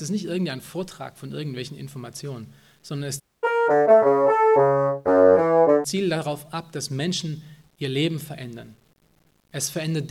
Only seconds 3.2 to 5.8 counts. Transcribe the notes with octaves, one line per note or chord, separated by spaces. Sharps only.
A#4
D3
A3
C#3
A4
C#3
F#2
E3
D3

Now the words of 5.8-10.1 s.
zielt darauf ab, dass Menschen ihr Leben verändern, es verändert